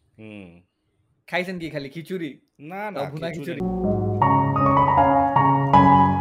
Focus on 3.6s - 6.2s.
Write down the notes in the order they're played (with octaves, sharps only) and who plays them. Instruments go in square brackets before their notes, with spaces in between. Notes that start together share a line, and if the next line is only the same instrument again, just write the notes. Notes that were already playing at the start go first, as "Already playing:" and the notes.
Already playing: [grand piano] A#1 F#3
G#2
C#3 A#5 C#6
C#4 D#6
C#6
B5
A#5
C#4 F5 G#5
C#3 A#5 C#6
F#2 G#5 B5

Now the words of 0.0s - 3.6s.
হুম। খাইছেন কি খালি খিচুড়ি? না না খিচুড়ি?